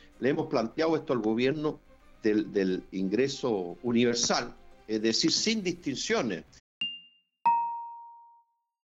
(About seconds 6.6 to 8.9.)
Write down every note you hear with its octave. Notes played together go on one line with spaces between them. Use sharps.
F7
A#5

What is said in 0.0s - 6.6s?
le hemos planteado esto al gobierno del, ingreso universal, es decir, sin distinciones